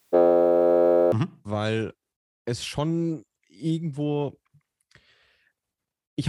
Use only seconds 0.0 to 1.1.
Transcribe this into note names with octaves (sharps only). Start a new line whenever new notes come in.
F2